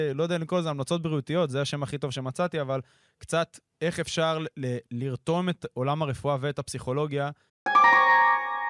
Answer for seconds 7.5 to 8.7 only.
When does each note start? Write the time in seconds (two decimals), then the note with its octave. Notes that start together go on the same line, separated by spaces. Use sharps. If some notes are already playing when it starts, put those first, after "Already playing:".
7.66 G#5
7.75 D6
7.84 A#5
7.93 C#6